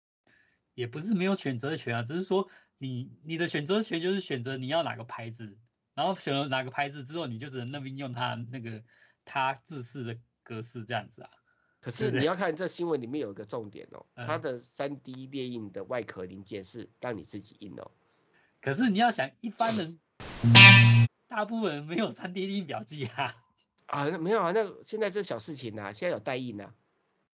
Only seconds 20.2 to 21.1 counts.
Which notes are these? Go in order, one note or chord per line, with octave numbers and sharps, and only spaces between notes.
A#2 A#3
G3